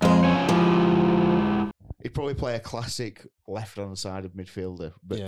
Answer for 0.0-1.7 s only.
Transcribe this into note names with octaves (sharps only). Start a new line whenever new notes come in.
F2 G#3 C5
F3 C#4 C#5
F3 G#3 E4 G4